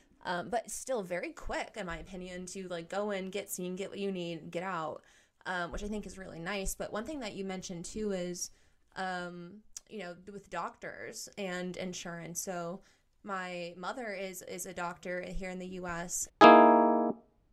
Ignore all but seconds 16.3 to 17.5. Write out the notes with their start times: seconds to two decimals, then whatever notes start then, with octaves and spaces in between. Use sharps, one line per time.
16.41 A#3 D#4 E4 G#4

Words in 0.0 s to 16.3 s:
Um, but still very quick in my opinion to like go in get seen get what you need get out um, which I think is really nice. But one thing that you mentioned too is, um, you know, with doctors and insurance. So my mother is is a doctor here in the U.S.